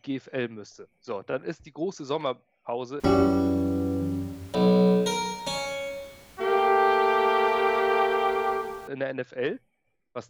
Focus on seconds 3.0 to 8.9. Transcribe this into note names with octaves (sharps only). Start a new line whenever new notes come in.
F#2 E3 G3 C#4 F#4
B1
A#4
C#4
A3 A#3 G4